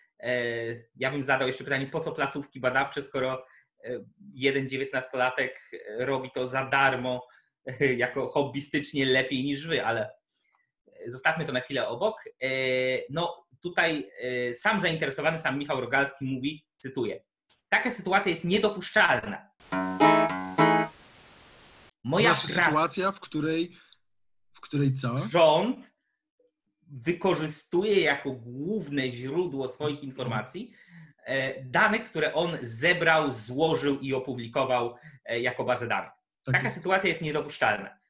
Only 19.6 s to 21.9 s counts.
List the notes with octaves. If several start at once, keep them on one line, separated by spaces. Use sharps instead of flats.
F#2
E3 A3 D#4 G#4
F#2
E3 A3 D#4 G#4